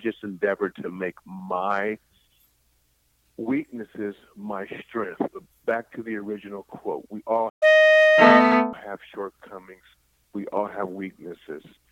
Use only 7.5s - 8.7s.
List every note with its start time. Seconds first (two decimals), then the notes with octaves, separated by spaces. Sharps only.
7.62 D#5
8.18 A3 B3